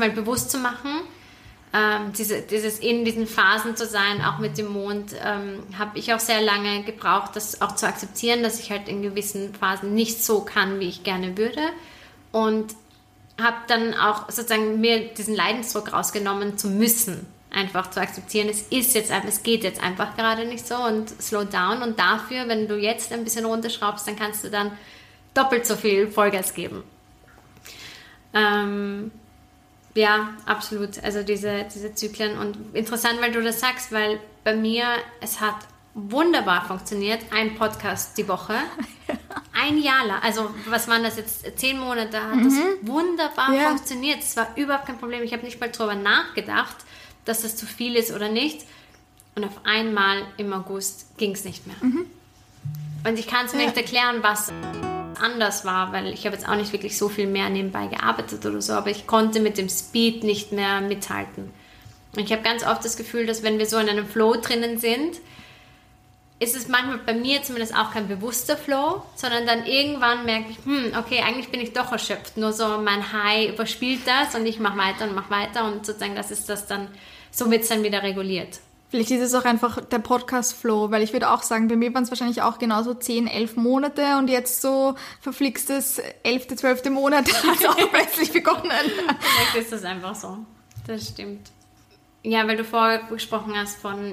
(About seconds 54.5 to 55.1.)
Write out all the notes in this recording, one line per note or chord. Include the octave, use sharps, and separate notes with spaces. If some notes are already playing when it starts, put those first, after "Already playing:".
Already playing: E2 E3
F#4
G#4
F#4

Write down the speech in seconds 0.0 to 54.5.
mal bewusst zu machen, ähm, diese, dieses in diesen Phasen zu sein, auch mit dem Mond, ähm, habe ich auch sehr lange gebraucht, das auch zu akzeptieren, dass ich halt in gewissen Phasen nicht so kann, wie ich gerne würde. Und habe dann auch sozusagen mir diesen Leidensdruck rausgenommen, zu müssen, einfach zu akzeptieren, es ist jetzt einfach, es geht jetzt einfach gerade nicht so und slow down. Und dafür, wenn du jetzt ein bisschen runterschraubst, dann kannst du dann doppelt so viel Vollgas geben. Ähm, ja, absolut. Also diese, diese Zyklen. Und interessant, weil du das sagst, weil bei mir, es hat wunderbar funktioniert. Ein Podcast die Woche. ein Jahr lang, also was waren das jetzt, zehn Monate, hat das wunderbar Ja. funktioniert. Es war überhaupt kein Problem. Ich habe nicht mal drüber nachgedacht, dass das zu viel ist oder nicht. Und auf einmal im August ging es nicht mehr. Und ich kann es mir Ja. nicht erklären, was